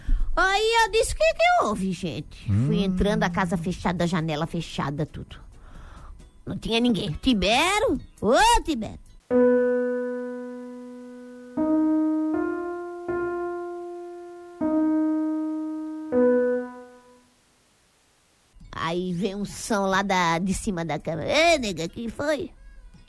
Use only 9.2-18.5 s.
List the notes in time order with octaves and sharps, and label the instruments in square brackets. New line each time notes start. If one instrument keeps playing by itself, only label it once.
[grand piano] B3
D#4
F4
F4
D#4
B3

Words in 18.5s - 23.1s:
Aí veio um som lá da, de cima da cama. Ê, nega, que foi?